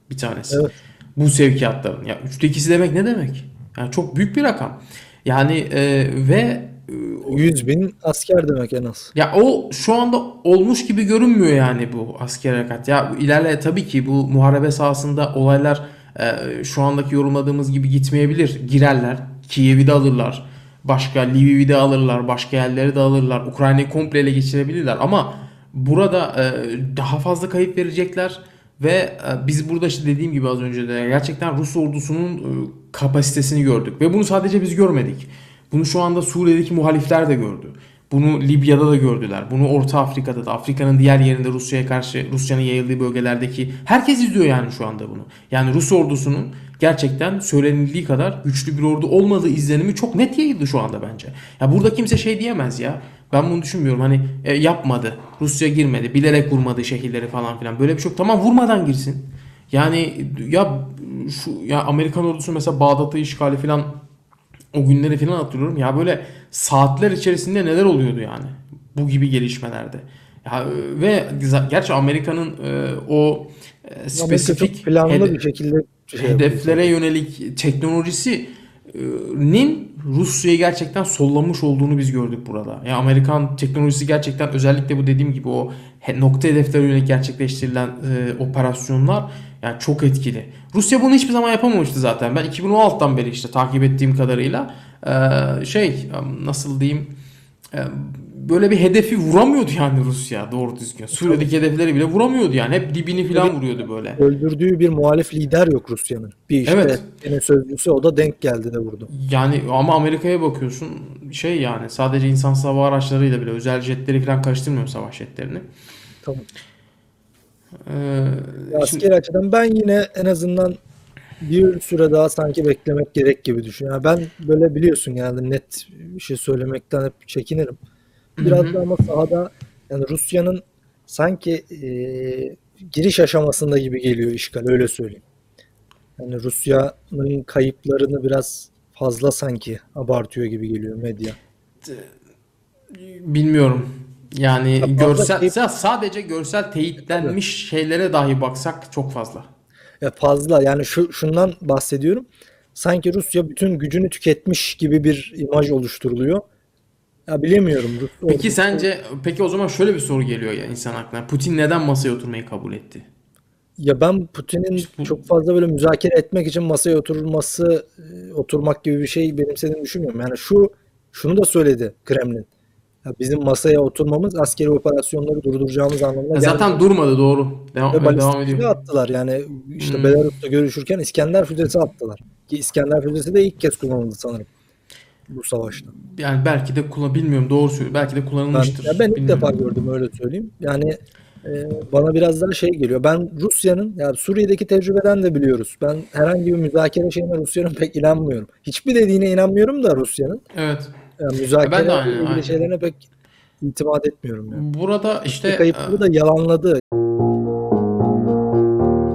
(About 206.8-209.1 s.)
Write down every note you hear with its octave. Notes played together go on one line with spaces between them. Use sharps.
A#2
A#1
A#3
G#2
A#1
A#3
A#2
D#2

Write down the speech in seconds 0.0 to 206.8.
Bir tanesi. Evet. Bu sevkiyatların. Ya üçte ikisi demek ne demek? Yani çok büyük bir rakam. Yani e, ve e, 100 bin asker demek en az. ya o şu anda olmuş gibi görünmüyor yani bu asker harekat. Ya ilerle tabii ki bu muharebe sahasında olaylar e, şu andaki yorumladığımız gibi gitmeyebilir. Girerler, Kiev'i de alırlar, başka Lviv'i de alırlar, başka yerleri de alırlar. Ukrayna'yı komple ele geçirebilirler ama burada e, daha fazla kayıp verecekler ve e, biz burada işte dediğim gibi az önce de gerçekten Rus ordusunun e, kapasitesini gördük ve bunu sadece biz görmedik. Bunu şu anda Suriye'deki muhalifler de gördü. Bunu Libya'da da gördüler. Bunu Orta Afrika'da da, Afrika'nın diğer yerinde Rusya'ya karşı, Rusya'nın yayıldığı bölgelerdeki herkes izliyor yani şu anda bunu. Yani Rus ordusunun gerçekten söylenildiği kadar güçlü bir ordu olmadığı izlenimi çok net yayıldı şu anda bence. Ya burada kimse şey diyemez ya. Ben bunu düşünmüyorum. Hani e, yapmadı. Rusya girmedi. Bilerek vurmadı şehirleri falan filan. Böyle bir şey yok. Tamam vurmadan girsin. Yani ya şu ya Amerikan ordusu mesela Bağdat'ı işgali falan o günleri falan hatırlıyorum. Ya böyle saatler içerisinde neler oluyordu yani bu gibi gelişmelerde. Ya e, ve gerçi Amerika'nın e, o e, spesifik planlı bir şekilde şey yapıyor. hedeflere yönelik teknolojisinin Rusya'yı gerçekten sollamış olduğunu biz gördük burada. Ya Amerikan teknolojisi gerçekten özellikle bu dediğim gibi o nokta hedeflere yönelik gerçekleştirilen e, operasyonlar yani çok etkili. Rusya bunu hiçbir zaman yapamamıştı zaten. Ben 2016'dan beri işte takip ettiğim kadarıyla e, şey nasıl diyeyim e, böyle bir hedefi vuramıyordu yani Rusya doğru düzgün. Suriye'deki hedefleri bile vuramıyordu yani. Hep dibini falan vuruyordu böyle. Öldürdüğü bir muhalif lider yok Rusya'nın. Bir işte Evet. senin sözcüsü o da denk geldi de vurdu. Yani ama Amerika'ya bakıyorsun şey yani sadece insansız hava araçlarıyla bile özel jetleri falan karıştırmıyor savaş jetlerini. Tamam. Ee, Ya şimdi- açıdan ben yine en azından bir süre daha sanki beklemek gerek gibi düşünüyorum. Yani ben böyle biliyorsun genelde net bir şey söylemekten hep çekinirim. Biraz da ama sahada yani Rusya'nın sanki e, giriş aşamasında gibi geliyor işgal öyle söyleyeyim. Yani Rusya'nın kayıplarını biraz fazla sanki abartıyor gibi geliyor medya. bilmiyorum. Yani Ya görsel sa- sadece görsel teyitlenmiş şeylere dahi baksak çok fazla. Ya fazla yani şu şundan bahsediyorum. Sanki Rusya bütün gücünü tüketmiş gibi bir imaj oluşturuluyor. Ya bilemiyorum. Rus Peki ordusu- sence peki o zaman şöyle bir soru geliyor ya insan aklına. Putin neden masaya oturmayı kabul etti? ya ben Putin'in bu- çok fazla böyle müzakere etmek için masaya oturulması, e, oturmak gibi bir şey benimsediğini düşünmüyorum. Yani şu şunu da söyledi Kremlin. Ya bizim masaya oturmamız askeri operasyonları durduracağımız anlamına Ya gelmiyor. zaten durmadı doğru. Devam, Ve devam balistik ediyor. füze attılar yani işte Hmm. Belarus'ta görüşürken İskender füzesi attılar. Ki İskender füzesi de ilk kez kullanıldı sanırım bu savaşta. Yani belki de kullan bilmiyorum doğru söylüyor. Belki de Ben, kullanılmıştır. ya ben ilk Bilmiyorum. defa gördüm öyle söyleyeyim. Yani Ee, bana biraz daha şey geliyor. Ben Rusya'nın ya Suriye'deki tecrübeden de biliyoruz. Ben herhangi bir müzakere şeyine Rusya'nın pek inanmıyorum. Hiçbir dediğine inanmıyorum da Rusya'nın. Evet. Yani müzakere Ben de aynı, ilgili aynı. şeylerine pek itimat etmiyorum yani. Burada İşte işte kayıpları da yalanladı.